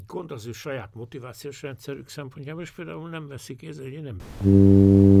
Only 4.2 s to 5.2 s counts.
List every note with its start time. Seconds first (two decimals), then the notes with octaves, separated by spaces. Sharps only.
4.43 G2